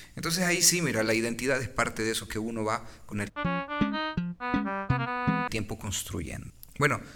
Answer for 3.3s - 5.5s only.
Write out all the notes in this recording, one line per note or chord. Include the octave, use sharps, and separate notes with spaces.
D4
F3 C#4
D4
G#3 C#4
D#4
F3
B3
G#3 C#4
G3
C3 B3
A#3
B3
E3 G#3 C4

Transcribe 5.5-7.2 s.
tiempo construyendo. Bueno,